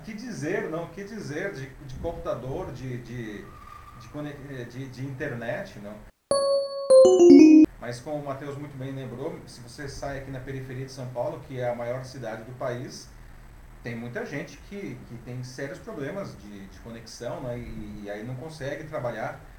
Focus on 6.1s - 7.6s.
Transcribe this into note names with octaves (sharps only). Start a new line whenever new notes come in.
C#5
C5
F#4
F4
C#4
D#4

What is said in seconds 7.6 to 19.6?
Mas como o Matheus muito bem lembrou, se você sai aqui na periferia de São Paulo, que é a maior cidade do país, tem muita gente que, que tem sérios problemas de, de conexão né, e, e, aí não consegue trabalhar